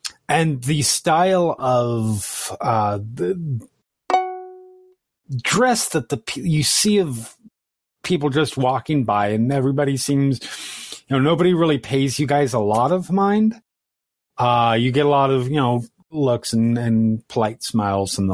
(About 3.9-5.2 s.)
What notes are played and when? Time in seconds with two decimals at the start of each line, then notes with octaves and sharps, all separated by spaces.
4.10 F#4 F#5